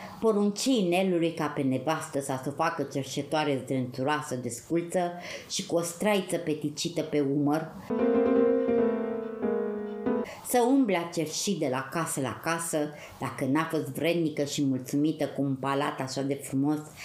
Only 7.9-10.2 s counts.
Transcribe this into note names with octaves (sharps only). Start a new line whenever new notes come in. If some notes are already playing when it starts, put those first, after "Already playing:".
Already playing: A3 B3
A#3 C4
A#3 C4
A#3 C4
A#3 C4
A#3
A3 B3
G#3 A#3
A3 B3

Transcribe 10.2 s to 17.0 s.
să umble cerși de la casă la casă, dacă n-a fost vrednică și mulțumită cu un palat așa de frumos,